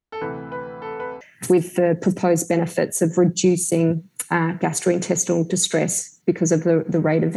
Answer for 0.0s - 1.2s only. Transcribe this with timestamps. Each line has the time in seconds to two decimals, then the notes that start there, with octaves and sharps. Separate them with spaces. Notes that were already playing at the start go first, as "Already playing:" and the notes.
0.12 A4
0.21 D2 C3 E3 B4
0.52 B4
0.82 A4
1.00 B4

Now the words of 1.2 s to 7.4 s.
with the proposed benefits of reducing uh, gastrointestinal distress because of the, the rate of